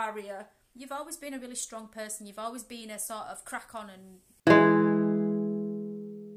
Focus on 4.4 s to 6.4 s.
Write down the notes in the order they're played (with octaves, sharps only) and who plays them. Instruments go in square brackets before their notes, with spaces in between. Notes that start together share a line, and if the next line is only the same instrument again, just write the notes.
[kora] E3 G#3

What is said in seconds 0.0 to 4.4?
barrier. You've always been a really strong person. You've always been a sort of crack on and,